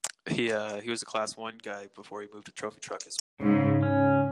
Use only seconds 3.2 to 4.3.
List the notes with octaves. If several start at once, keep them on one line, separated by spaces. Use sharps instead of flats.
G#2 C#3
C#4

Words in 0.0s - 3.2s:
he uh, he was a Class One guy before he moved to Trophy Truck as